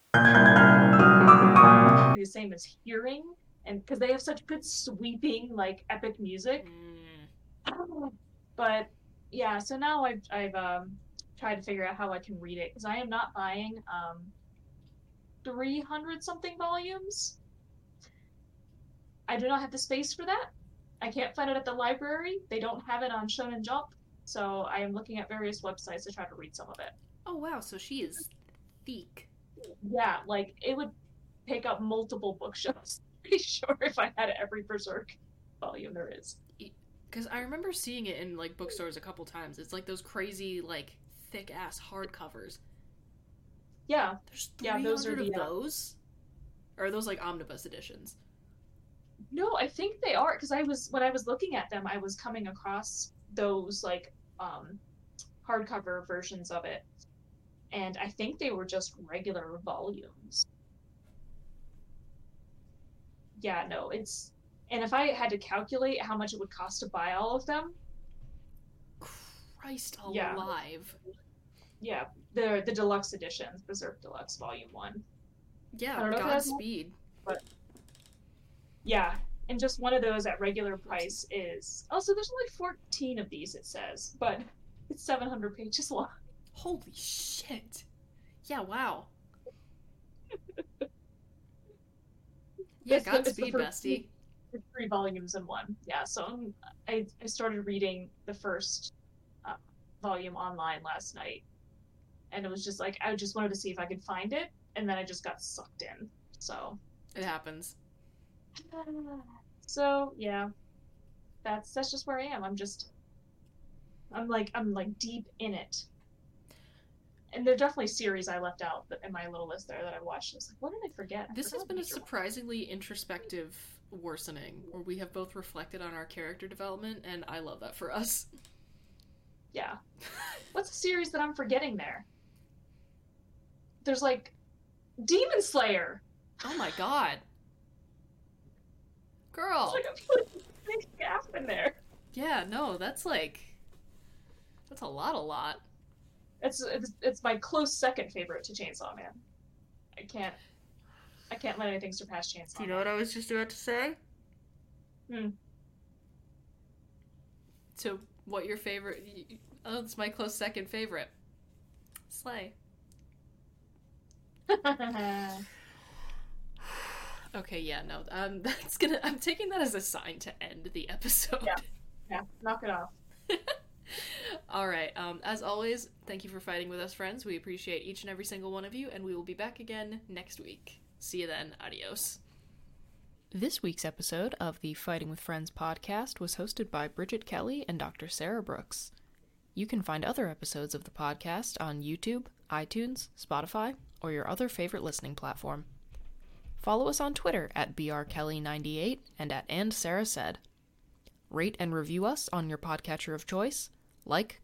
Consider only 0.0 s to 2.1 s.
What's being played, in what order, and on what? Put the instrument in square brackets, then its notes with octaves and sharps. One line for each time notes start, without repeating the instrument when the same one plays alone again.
[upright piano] A#2 G6
G#6
C2 G6
G#6
C2 F6 G6
C2
E6
F#3 D#6 F6
F#3
D6 E6
F#3
C#6 D#6
A#2
C3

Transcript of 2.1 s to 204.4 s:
be the same as hearing. And because they have such good sweeping, like epic music. Mm. But yeah, so now I've, I've um, tried to figure out how I can read it because I am not buying um, 300 something volumes. I do not have the space for that. I can't find it at the library. They don't have it on Shonen Jump. So I am looking at various websites to try to read some of it. Oh wow, so she is thick. Yeah, like it would take up multiple bookshelves. Pretty sure if I had every Berserk volume there is. Because I remember seeing it in like bookstores a couple times. It's like those crazy like thick ass hardcovers. Yeah, There's Yeah, 300 those are of the, uh, those. Or are those like omnibus editions? no, I think they are because I was when I was looking at them, I was coming across those like um hardcover versions of it, and I think they were just regular volumes. Yeah, no, it's and if I had to calculate how much it would cost to buy all of them, Christ Yeah. alive. yeah, the the deluxe editions, Berserk Deluxe Volume One. Yeah, don't know if it has more- Yeah, and just one of those at regular price is also there's only 14 of these it says, but it's 700 pages long. Holy shit. Yeah, wow. yeah, It's the- it's Godspeed, bestie. Three volumes in one. Yeah, so um, I I started reading the first uh, volume online last night, and it was just like I just wanted to see if I could find it, and then I just got sucked in. So It happens. so yeah, that's that's just where I am. I'm just I'm like I'm like deep in it. And there are definitely series I left out in my little list there that I watched. I was like, what did I forget? I This has been a major one. surprisingly introspective worsening, where we have both reflected on our character development, and I love that for us. Yeah. What's a series that I'm forgetting there? There's like Demon Slayer. Oh my god. Girl. It's like a big gap in there. Yeah, no, that's like. That's a lot, a lot. It's, it's it's my close second favorite to Chainsaw Man. I can't I can't let anything surpass Chainsaw. Do you know what I was just about to say? Hmm. So, what your favorite? Oh, it's my close second favorite. Slay. Man? Okay, yeah, no, um, that's gonna. I'm taking that as a sign to end the episode. Yeah. yeah, knock it off. All right. Um, as always, thank you for fighting with us, friends. We appreciate each and every single one of you, and we will be back again next week. See you then. Adios. This week's episode of the Fighting with Friends podcast was hosted by Bridget Kelley and Dr. Sarah Brookes. You can find other episodes of the podcast on YouTube, iTunes, Spotify, or your other favorite listening platform. Follow us on Twitter at brkelley98 and at and Sarah said. Rate and review us on your podcatcher of choice. Like,